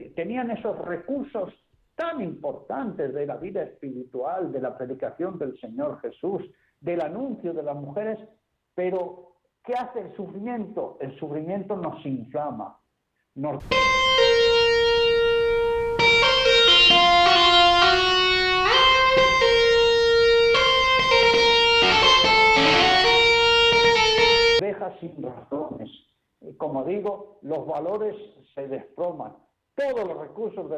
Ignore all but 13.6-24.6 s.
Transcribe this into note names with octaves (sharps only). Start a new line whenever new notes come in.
C5
A#4
A#4
C5
A#4
F4
F4
F#4
F4
F#4
C5
C5
A#4
C5
C5
A#4
A#4
A#4
F#4
A4
C5
A4
C#4
D#4
F4
F#4
A#4
A#4
A#4
A4
A#4